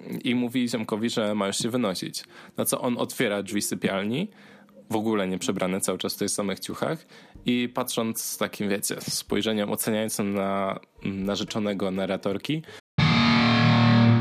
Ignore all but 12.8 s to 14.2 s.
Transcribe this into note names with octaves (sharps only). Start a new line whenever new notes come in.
A#2 F#5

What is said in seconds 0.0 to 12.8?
i mówi ziomkowi, że ma już się wynosić. Na co on otwiera drzwi sypialni, w ogóle nie przebrany, cały czas w tych samych ciuchach i patrząc z takim, wiecie, spojrzeniem oceniającym na narzeczonego narratorki,